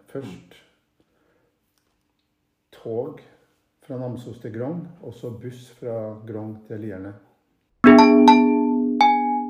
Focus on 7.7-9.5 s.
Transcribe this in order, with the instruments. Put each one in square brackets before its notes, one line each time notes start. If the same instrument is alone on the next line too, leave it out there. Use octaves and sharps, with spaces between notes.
[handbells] B3 D4 G#4
A5
A5
G#5